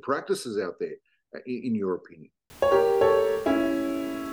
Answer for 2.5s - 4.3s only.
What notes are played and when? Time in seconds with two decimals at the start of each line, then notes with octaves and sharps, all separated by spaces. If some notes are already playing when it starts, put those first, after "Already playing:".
2.62 C#5
2.71 G4 A#4
3.01 A4 C#5
3.46 C#4 E4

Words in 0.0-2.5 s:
practices out there, in, in your opinion?